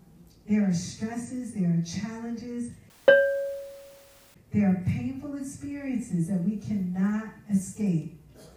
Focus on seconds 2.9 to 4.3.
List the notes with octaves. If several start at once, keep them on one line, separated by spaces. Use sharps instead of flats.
C#5